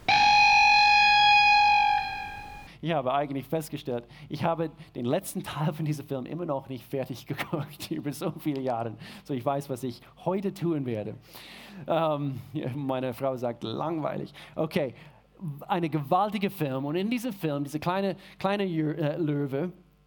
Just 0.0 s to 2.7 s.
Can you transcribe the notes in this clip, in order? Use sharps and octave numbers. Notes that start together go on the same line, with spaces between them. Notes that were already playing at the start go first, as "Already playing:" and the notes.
G5 G#5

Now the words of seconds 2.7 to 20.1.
Ich habe eigentlich festgestellt, ich habe den letzten Teil von diesem Film immer noch nicht fertig geguckt, über so viele Jahre. So, ich weiß, was ich heute tun werde. Ähm, meine Frau sagt, langweilig. Okay, ein gewaltiger Film. Und in diesem Film, dieser kleine, kleine äh, Löwe,